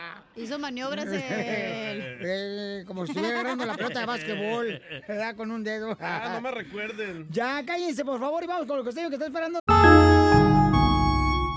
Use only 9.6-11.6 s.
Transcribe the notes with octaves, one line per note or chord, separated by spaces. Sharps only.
F2 A#3 G#4 A5 E6
D#4 F4 G#6
G1 G2 A#2 G#5
C2 A#3 B3 C#6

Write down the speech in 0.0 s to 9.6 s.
Hizo maniobras el... Eh, como si estuviera agarrando la pelota de básquetbol. ¿verdad? Con un dedo. Ah, no me recuerden. Ya, cállense, por favor, y vamos con el costeño que está esperando